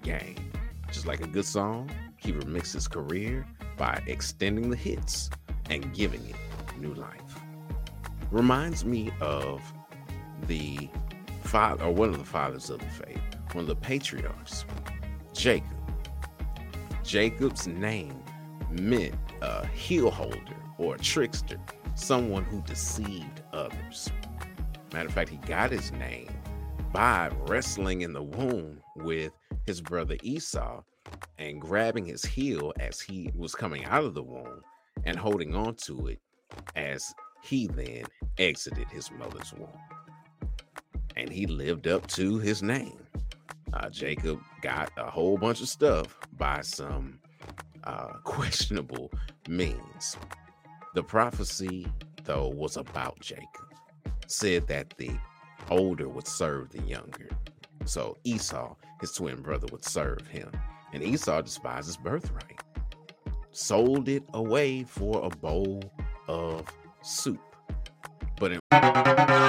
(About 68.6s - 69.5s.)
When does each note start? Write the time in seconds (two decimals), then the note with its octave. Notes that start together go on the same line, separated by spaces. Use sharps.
68.72 C#3
68.83 B2
68.95 B2
69.05 C3
69.17 C#3
69.28 C3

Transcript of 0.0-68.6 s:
game. Just like a good song, he remixed his career by extending the hits and giving it new life reminds me of the father or one of the fathers of the faith, one of the patriarchs, Jacob. Jacob's name meant a heel holder or a trickster, someone who deceived others. Matter of fact, he got his name by wrestling in the womb with his brother Esau and grabbing his heel as he was coming out of the womb and holding on to it as he then exited his mother's womb. And he lived up to his name. Uh, Jacob got a whole bunch of stuff by some uh, questionable means. The prophecy, though, was about Jacob, said that the older would serve the younger. So Esau, his twin brother, would serve him. And Esau despised his birthright, sold it away for a bowl of soup. But in